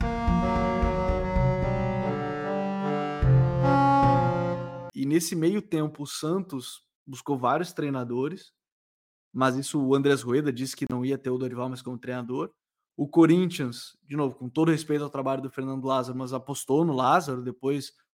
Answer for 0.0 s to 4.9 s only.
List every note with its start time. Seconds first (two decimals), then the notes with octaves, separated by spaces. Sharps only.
0.01 E3 A#3
0.27 F3
0.42 F#3
0.55 E3
0.81 D#3 F#3
1.08 D3
1.22 F#3
1.36 C3
1.62 B2 G3
2.02 D3
2.43 G3
2.82 D3
3.22 C3 F3
3.62 C#4
4.02 B2 F3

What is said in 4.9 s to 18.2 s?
E nesse meio tempo, o Santos buscou vários treinadores, mas isso o Andrés Rueda disse que não ia ter o Dorival mais como treinador. O Corinthians, de novo, com todo respeito ao trabalho do Fernando Lázaro, mas apostou no Lázaro, depois